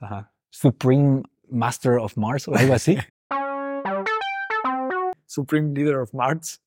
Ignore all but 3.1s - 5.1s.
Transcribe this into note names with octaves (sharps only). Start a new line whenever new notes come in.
C#4
G3
A4
G5
A4
C4
F#4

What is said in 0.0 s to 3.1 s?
Ajá. Supreme Master of Mars o algo así.